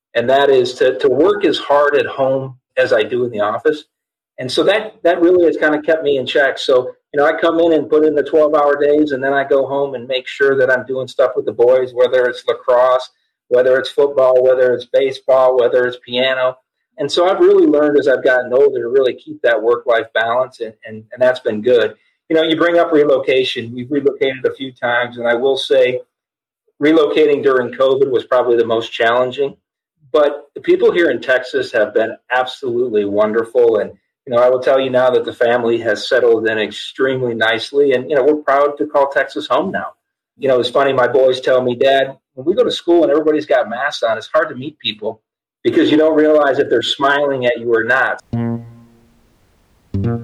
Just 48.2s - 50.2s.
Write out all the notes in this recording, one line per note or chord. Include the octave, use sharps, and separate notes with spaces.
A#2
G2
A#2